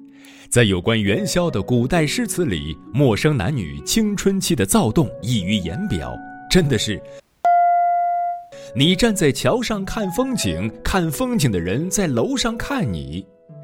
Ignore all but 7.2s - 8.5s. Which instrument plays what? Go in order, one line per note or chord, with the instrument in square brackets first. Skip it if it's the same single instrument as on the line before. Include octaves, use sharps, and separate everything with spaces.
[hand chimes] F5